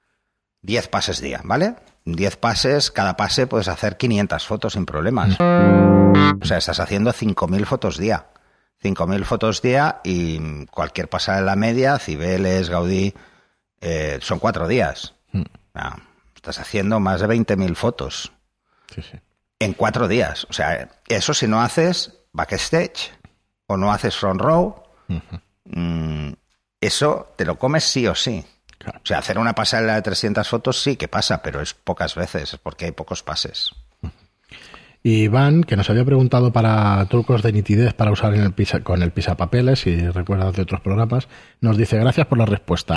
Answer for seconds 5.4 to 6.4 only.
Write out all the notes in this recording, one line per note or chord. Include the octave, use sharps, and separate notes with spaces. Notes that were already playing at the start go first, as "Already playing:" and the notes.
Already playing: F3
G2
D3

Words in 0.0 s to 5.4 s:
10 pases día, ¿vale? 10 pases, cada pase puedes hacer 500 fotos sin problemas.